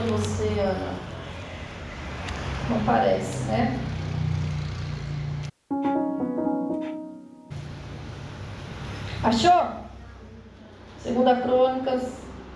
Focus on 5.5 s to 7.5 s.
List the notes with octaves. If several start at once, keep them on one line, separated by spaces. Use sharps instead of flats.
C#4
C#4
D#4
B3
D#4
C#4
D#4